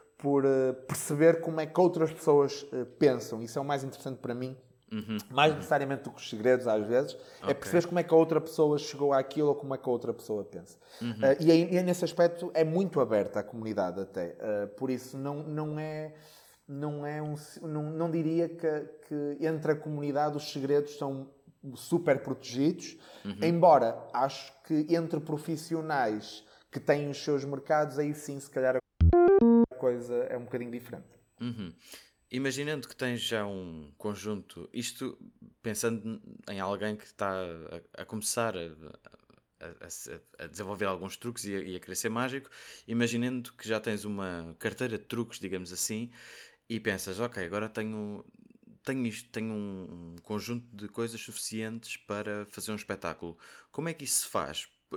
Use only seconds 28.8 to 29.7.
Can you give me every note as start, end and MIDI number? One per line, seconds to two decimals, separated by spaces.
29.01 29.10 40
29.13 29.27 65
29.28 29.38 67
29.41 29.64 58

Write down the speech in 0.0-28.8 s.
por uh, perceber como é que outras pessoas pensam. Isso é o mais interessante para mim. Uhum, mais uhum. necessariamente do que os segredos, às vezes, é okay. é perceber como é que a outra pessoa chegou àquilo ou como é que a outra pessoa pensa. Uhum. e, e nesse aspecto é muito aberta a comunidade, até. por isso, não, não é não é um não, não diria que, que entre a comunidade os segredos são super protegidos, uhum. embora acho que entre profissionais que têm os seus mercados, aí sim, se calhar a